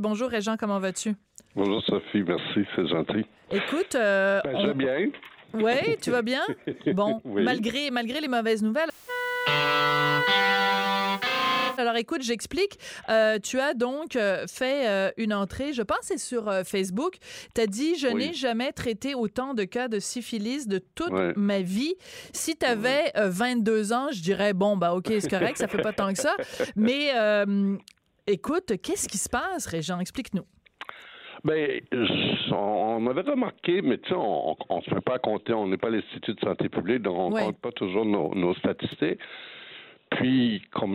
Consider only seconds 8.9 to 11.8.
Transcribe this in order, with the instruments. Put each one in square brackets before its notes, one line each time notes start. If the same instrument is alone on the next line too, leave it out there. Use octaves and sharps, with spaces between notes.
[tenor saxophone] B4
[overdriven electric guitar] D3
G3
B3 C5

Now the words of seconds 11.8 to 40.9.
Alors écoute, j'explique. Euh, tu as donc euh, fait euh, une entrée, je pense c'est sur Facebook. Tu as dit, je n'ai jamais traité autant de cas de syphilis de toute ma vie. Si tu avais 22 ans, je dirais, bon, bah ok, c'est correct, ça fait pas tant que ça. Mais écoute, qu'est-ce qui se passe, Régent? Explique-nous. Ben, on avait remarqué, mais tu sais, on ne se fait pas compter, on n'est pas l'Institut de santé publique, donc on ne compte pas toujours nos, statistiques. Puis,